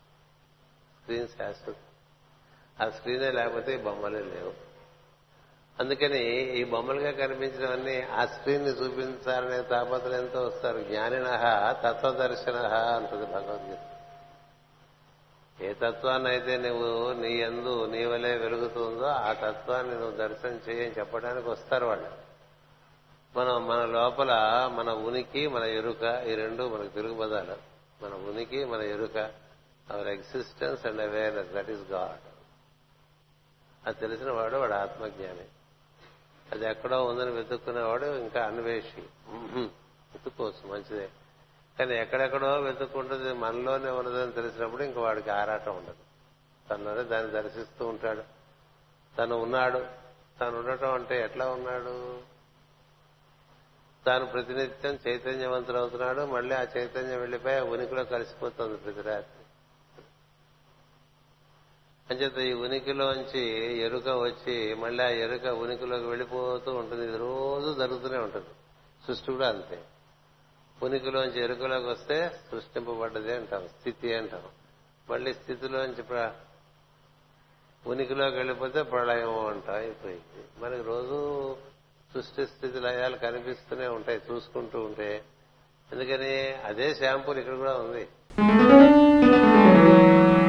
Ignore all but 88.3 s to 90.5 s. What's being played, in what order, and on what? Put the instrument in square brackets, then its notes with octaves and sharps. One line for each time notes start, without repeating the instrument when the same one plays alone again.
[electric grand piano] G#3
A3
B3
C#4
D4
B3
B3
A3
G#3
F#3
E3
F#3